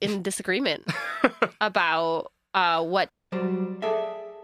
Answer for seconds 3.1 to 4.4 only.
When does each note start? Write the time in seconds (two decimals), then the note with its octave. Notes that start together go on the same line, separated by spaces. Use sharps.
3.32 F#3 G3 C5 D5
3.82 G#4 A4 D5 E5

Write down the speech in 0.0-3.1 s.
in disagreement about uh, what